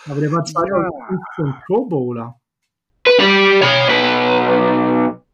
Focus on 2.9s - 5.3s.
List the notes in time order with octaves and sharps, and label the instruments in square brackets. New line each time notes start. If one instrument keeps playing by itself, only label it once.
[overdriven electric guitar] B4
G4 D5
C#5 B5
B1 B4